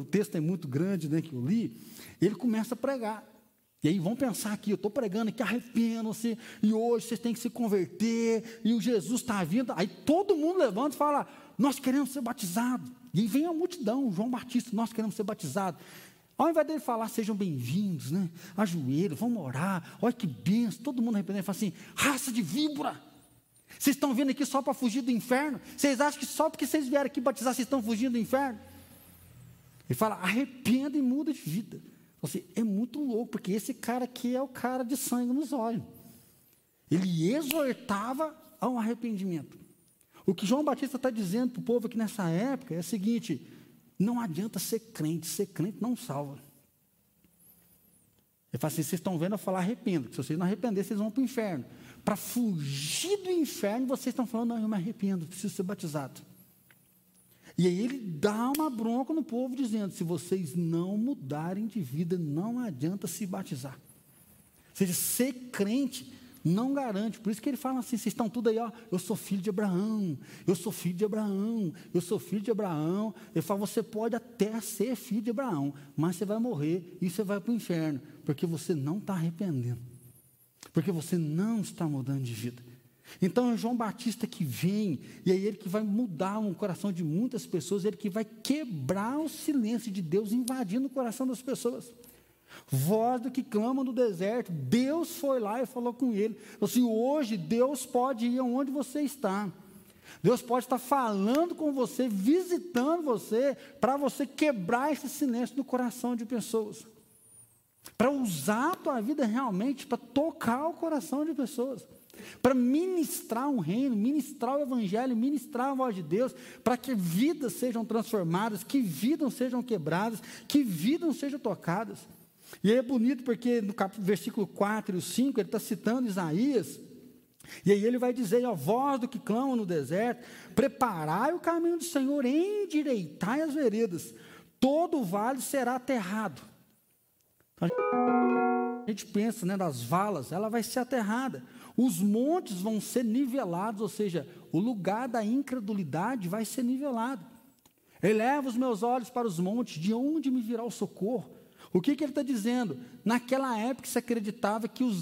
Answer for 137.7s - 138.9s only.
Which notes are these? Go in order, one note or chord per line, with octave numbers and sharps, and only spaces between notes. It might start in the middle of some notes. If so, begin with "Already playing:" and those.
Already playing: B4
G#4
B3
B3 A#4
F#4
A#4
B3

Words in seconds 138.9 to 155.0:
gente pensa né, nas valas, ela vai ser aterrada. Os montes vão ser nivelados, ou seja, o lugar da incredulidade vai ser nivelado. Eleva os meus olhos para os montes, de onde me virá o socorro? O que, que ele está dizendo? Naquela época se acreditava que os